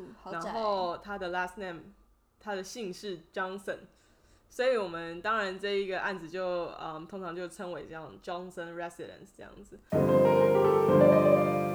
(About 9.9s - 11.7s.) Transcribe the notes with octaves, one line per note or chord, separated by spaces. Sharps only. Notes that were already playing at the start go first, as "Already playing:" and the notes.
G2 D3 F3 C4 D#5
C5
A#4
C5
A#4
G4
A4
G2 D3 F3 C5
D5
D#5
D5
F5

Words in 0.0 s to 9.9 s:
然，后他的 last name，他的姓是 Johnson，所以我们当然这一个案子就嗯通常就称为这样 Johnson Residence 这样子。